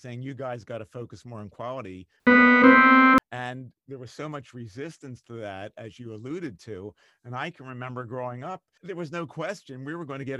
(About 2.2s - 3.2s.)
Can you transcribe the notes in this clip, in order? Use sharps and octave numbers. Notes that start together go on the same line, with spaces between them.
B3
C4